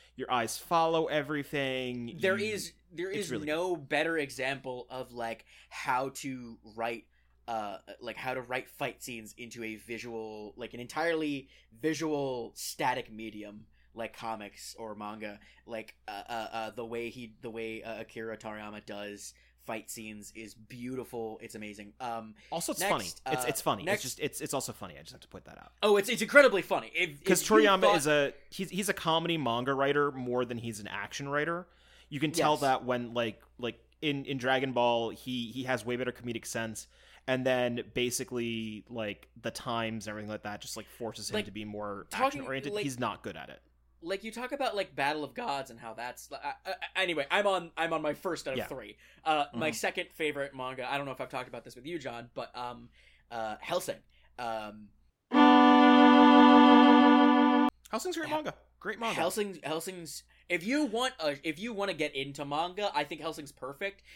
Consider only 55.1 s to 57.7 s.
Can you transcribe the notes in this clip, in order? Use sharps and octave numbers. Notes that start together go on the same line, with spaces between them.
B3 D4